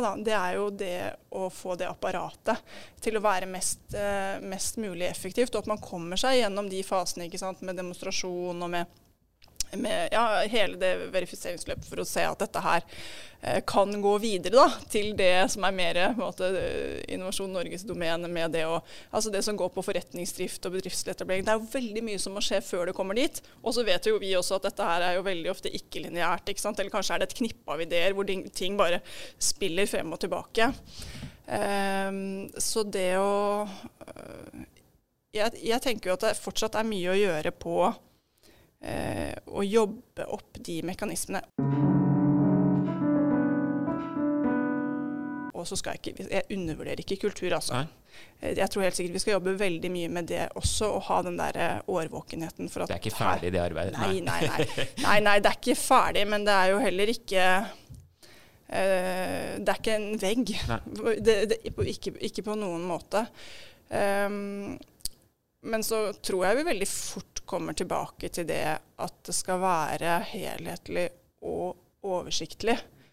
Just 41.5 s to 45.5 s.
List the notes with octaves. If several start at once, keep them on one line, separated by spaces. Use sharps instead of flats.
C#3
D3
F#3
E3
D3
D3
G#3
F#3
E4
D4
C#4
B3
E4
D4
B3